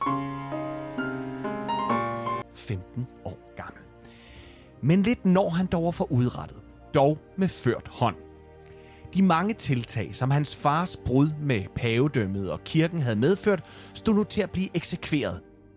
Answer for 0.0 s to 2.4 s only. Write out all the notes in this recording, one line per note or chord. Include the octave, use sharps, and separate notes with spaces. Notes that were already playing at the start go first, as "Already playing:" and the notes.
C#6
C#3 C6
D#4
C3 F6
G#3
A#5
C6
A#2 C#6
C6